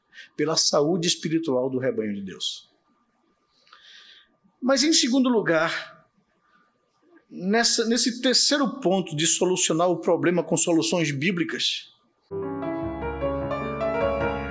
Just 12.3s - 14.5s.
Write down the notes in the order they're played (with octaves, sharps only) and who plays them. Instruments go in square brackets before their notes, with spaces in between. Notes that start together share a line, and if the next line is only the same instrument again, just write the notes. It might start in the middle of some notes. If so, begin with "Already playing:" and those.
Already playing: [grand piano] G2 E3
C#4
C#3 E4
C#2
C#2 A#4
C#3 C#5
C#2
D5
A3
C#3 E5
A#4
C#2 C#5
C#2 A#4